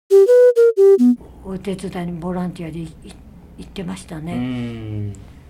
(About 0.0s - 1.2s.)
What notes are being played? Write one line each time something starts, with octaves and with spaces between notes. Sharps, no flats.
G4
B4
A#4
G4
B3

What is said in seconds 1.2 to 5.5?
お手伝いにボランティアでいい行ってましたね、ん。